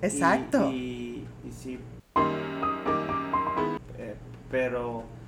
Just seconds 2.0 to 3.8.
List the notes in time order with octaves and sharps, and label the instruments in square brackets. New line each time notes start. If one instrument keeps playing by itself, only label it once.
[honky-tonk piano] F#2 D#3 G3 A#3 D#4 [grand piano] C6
[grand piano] D#6
[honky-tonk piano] F#2 D#3 G3 A#3 D#4 [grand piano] D6
[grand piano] D6
C6
C6
[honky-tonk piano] D#3 G#3 B3 E4 [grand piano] B5